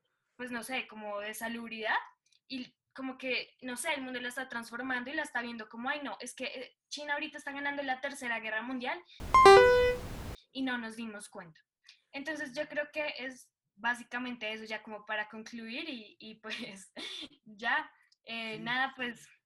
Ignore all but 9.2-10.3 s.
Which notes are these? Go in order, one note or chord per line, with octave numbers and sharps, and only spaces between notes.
C6
G4
B4